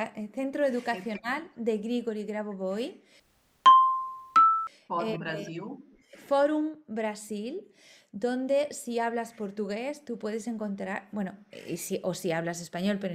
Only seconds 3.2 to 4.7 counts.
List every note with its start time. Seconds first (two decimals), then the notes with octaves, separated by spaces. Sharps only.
3.66 C6
4.36 E6